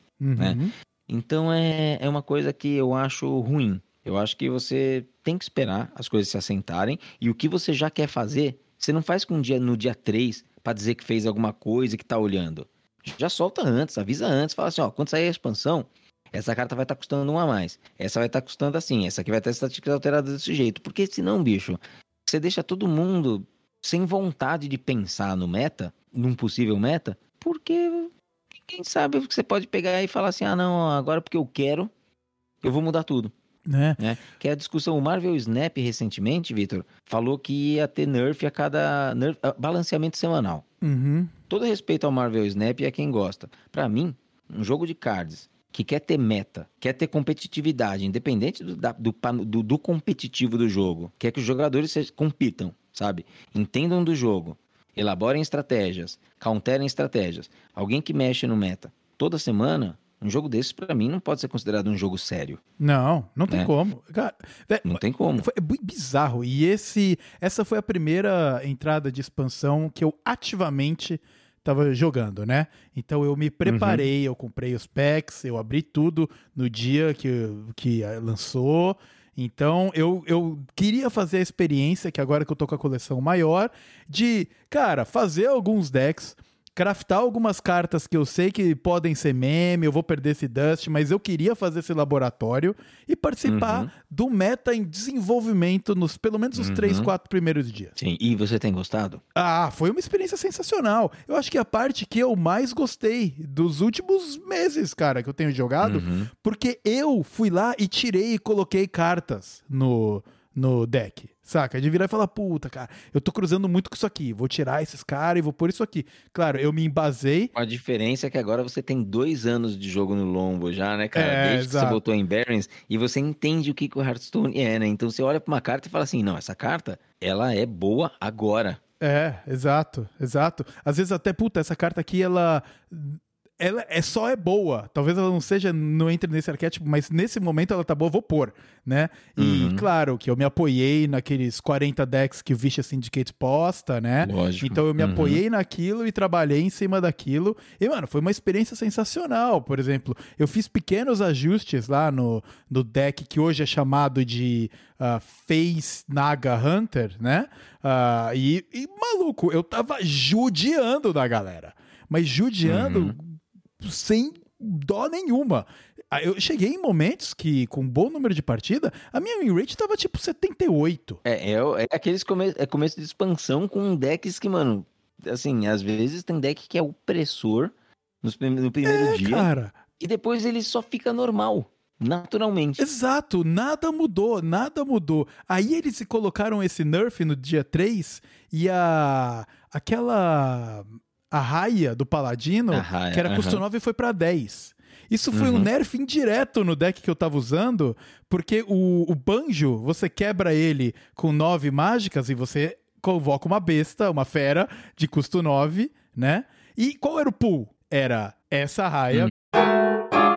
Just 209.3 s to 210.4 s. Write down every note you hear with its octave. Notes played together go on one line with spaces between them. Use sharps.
G#3 A3 F#4 A#4
F#3 G#3 D4 E4 F4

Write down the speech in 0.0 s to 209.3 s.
Uhum. né? Então é, é uma coisa que eu acho ruim. Eu acho que você tem que esperar as coisas se assentarem e o que você já quer fazer, você não faz com dia, no dia 3 para dizer que fez alguma coisa que tá olhando. Já solta antes, avisa antes, fala assim, ó, quando sair a expansão, essa carta vai estar custando um a mais. Essa vai estar custando assim, essa aqui vai ter estatísticas alteradas desse jeito. Porque senão, bicho, você deixa todo mundo sem vontade de pensar no meta, num possível meta, porque quem sabe você pode pegar e falar assim, ah não, agora porque eu quero, eu vou mudar tudo. Né? Né? Que é a discussão, o Marvel Snap recentemente, Vitor, falou que ia ter nerf a cada nerf, ah, balanceamento semanal. Uhum. Todo respeito ao Marvel Snap e a quem gosta. Pra mim, um jogo de cards que quer ter meta, quer ter competitividade, independente do, da- do, do- do competitivo do jogo, quer que os jogadores se, compitam, sabe? Entendam do jogo, elaborem estratégias, counterem estratégias. Alguém que mexe no meta toda semana, um jogo desses pra mim não pode ser considerado um jogo sério. Não, não tem É. como. Cara, vé- Não tem como. Foi bi- bizarro. E esse, essa foi a primeira entrada de expansão que eu ativamente tava jogando, né? Então eu me preparei, uhum. eu comprei os packs, eu abri tudo no dia que, que lançou. Então eu, eu queria fazer a experiência, que agora que eu tô com a coleção maior, de, cara, fazer alguns decks craftar algumas cartas que eu sei que podem ser meme, eu vou perder esse dust, mas eu queria fazer esse laboratório e participar uhum. do meta em desenvolvimento nos pelo menos os uhum. três, quatro primeiros dias. Sim, e você tem gostado? Ah, foi uma experiência sensacional. Eu acho que a parte que eu mais gostei dos últimos meses, cara, que eu tenho jogado, uhum. porque eu fui lá e tirei e coloquei cartas no no deck, saca? De virar e falar, puta, cara, eu tô cruzando muito com isso aqui, vou tirar esses caras e vou pôr isso aqui. Claro, eu me embasei. A diferença é que agora você tem dois anos de jogo no lombo já, né, cara? É, Desde exato. que você voltou em Barons e você entende o que, que o Hearthstone é, né? Então você olha pra uma carta e fala assim, não, essa carta, ela é boa agora. É, exato, exato. Às vezes até, puta, essa carta aqui, ela ela é só é boa. Talvez ela não seja, não entre nesse arquétipo, mas nesse momento ela tá boa, vou pôr, né? E uhum. claro que eu me apoiei naqueles 40 decks que o Vicious Syndicate posta, né? Lógico. Então eu me uhum. apoiei naquilo e trabalhei em cima daquilo. E, mano, foi uma experiência sensacional. Por exemplo, eu fiz pequenos ajustes lá no, no deck que hoje é chamado de uh, Face Naga Hunter, né? Uh, e, e, maluco, eu tava judiando da galera. Mas judiando. Uhum sem dó nenhuma. Eu cheguei em momentos que, com um bom número de partida, a minha win rate tava tipo 78. É, é, é aqueles come é começo de expansão com decks que, mano, assim, às vezes tem deck que é opressor no, no primeiro é, dia. Cara. E depois ele só fica normal. Naturalmente. Exato, nada mudou, nada mudou. Aí eles se colocaram esse nerf no dia 3 e a aquela a raia do Paladino, raia, que era custo uh -huh. 9, foi para 10. Isso foi uhum. um nerf indireto no deck que eu tava usando, porque o, o Banjo, você quebra ele com 9 mágicas e você convoca uma besta, uma fera de custo 9, né? E qual era o pool? Era essa raia uhum.